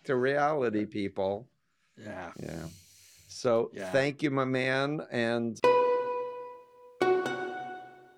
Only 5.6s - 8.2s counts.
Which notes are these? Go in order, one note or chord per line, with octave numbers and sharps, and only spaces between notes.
B4
F#4
F#5